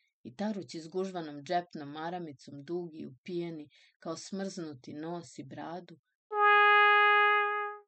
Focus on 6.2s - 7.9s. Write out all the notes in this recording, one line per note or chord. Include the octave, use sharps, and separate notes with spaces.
G#4